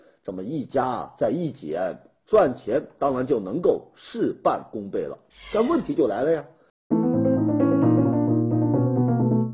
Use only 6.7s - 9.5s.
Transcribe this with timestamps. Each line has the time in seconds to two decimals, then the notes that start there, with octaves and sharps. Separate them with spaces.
6.90 E3 A3
7.03 B3
7.13 A2 C4
7.25 C4
7.36 A2 D#4
7.48 D4
7.60 E3 C#4
7.71 C#4
7.82 A#2 D#4
7.97 C#4
8.05 A#2
8.13 D4
8.27 A#2 D#4
8.51 A#2 D#4
8.62 D4
8.73 B2 C#4
8.85 C4
8.96 B2 B3
9.08 A#3
9.20 B2 A3
9.31 A3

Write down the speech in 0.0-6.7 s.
这么一加再一减，赚钱当然就能够事半功倍了。但问题就来了呀，